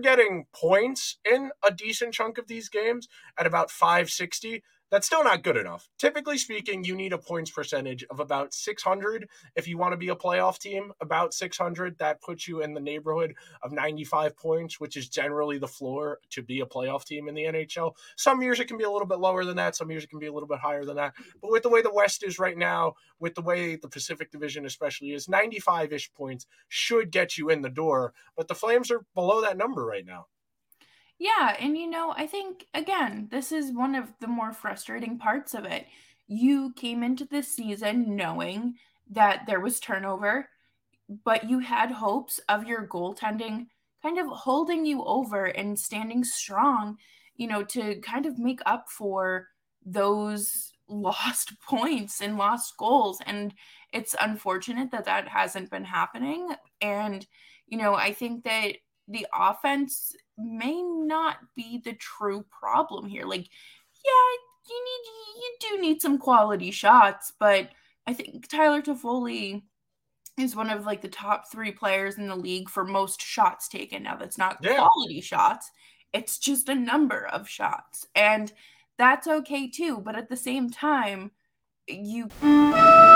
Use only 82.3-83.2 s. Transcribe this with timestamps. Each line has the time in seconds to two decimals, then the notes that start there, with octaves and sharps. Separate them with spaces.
82.43 D4
82.75 E5